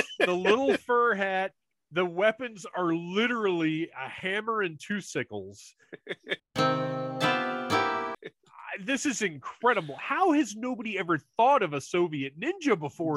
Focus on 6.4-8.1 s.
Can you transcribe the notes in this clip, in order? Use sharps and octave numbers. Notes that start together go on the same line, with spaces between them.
C3 D#3 C4
B3 F4 G4 C5 E5 A5
A#3 B3 E4 G4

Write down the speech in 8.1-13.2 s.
This is incredible. How has nobody ever thought of a Soviet ninja before?